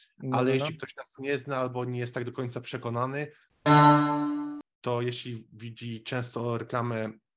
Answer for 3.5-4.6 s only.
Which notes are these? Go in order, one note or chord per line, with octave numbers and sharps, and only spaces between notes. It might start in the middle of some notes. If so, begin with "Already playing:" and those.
D3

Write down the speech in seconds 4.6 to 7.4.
to jeśli widzi często reklamę